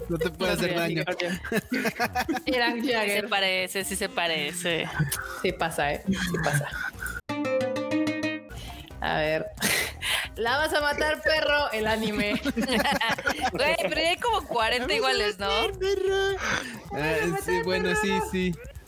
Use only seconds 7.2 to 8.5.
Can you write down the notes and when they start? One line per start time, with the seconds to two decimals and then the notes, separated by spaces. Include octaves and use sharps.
7.29 D4
7.45 C4
7.61 B3
7.76 D4
7.91 D#4
8.07 D#4
8.23 D#4